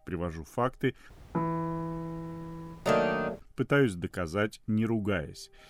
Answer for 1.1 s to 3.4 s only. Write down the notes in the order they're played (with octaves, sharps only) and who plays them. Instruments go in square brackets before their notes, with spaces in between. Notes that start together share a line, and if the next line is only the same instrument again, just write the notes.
[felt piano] E3
[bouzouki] D#3 D4 D#4 [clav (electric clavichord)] F#3 A3 A#3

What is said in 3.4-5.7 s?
пытаюсь доказать, не ругаясь.